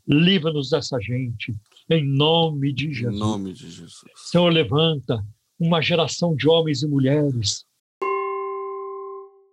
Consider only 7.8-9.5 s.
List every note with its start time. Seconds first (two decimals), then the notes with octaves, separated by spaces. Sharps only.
8.02 G4 C6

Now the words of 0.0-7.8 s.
Livra-nos dessa gente, em nome de Jesus. Em nome de Jesus. Senhor, levanta uma geração de homens e mulheres